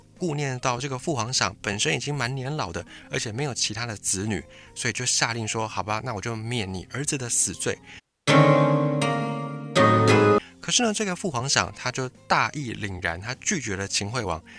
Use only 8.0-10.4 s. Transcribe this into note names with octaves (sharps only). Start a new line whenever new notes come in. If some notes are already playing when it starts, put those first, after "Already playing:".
D3 D#3 A3 C4 C#4
A#3
F2 A2 F#3 D#4
G#2 G#4 B4 E5 B5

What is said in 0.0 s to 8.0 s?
顾念到这个父皇想本身已经蛮年老的，而且没有其他的子女，所以就下令说：“好吧，那我就免你儿子的死罪。”